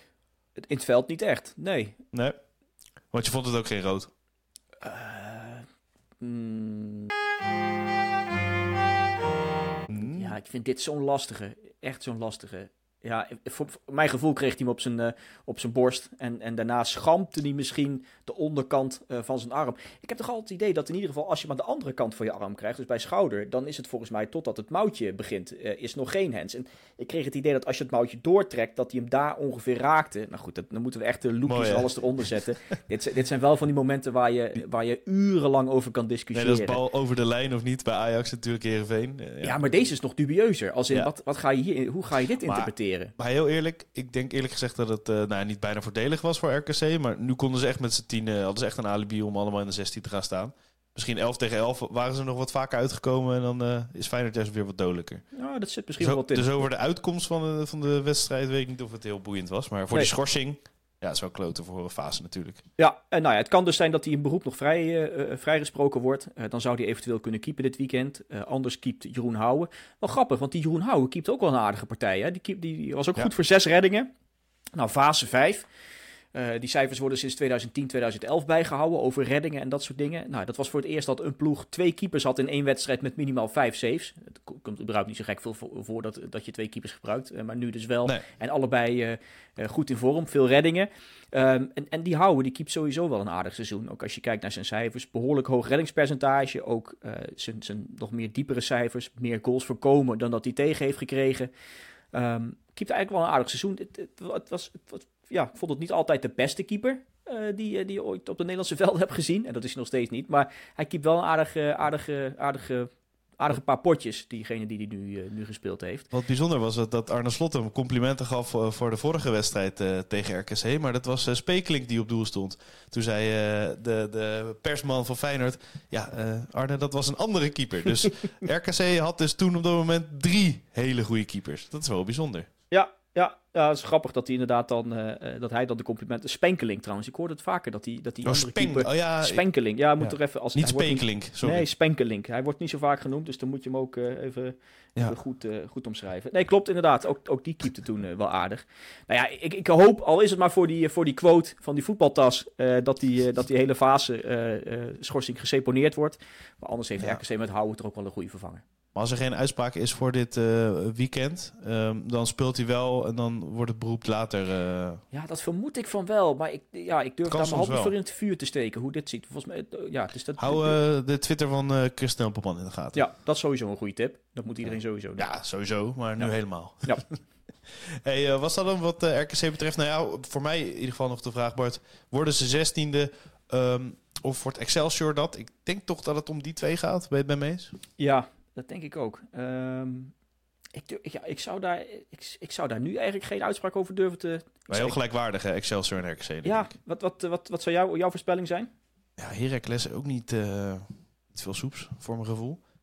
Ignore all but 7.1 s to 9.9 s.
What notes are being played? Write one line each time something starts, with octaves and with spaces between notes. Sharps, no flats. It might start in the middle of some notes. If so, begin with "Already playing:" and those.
Already playing: G#4
G#2 F3 G4
G4
G2 F3 F4
G4
F2 D#3 G3 A#4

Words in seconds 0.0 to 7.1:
In het veld niet echt, nee. Nee? Want je vond het ook geen rood. Mm, Hmm.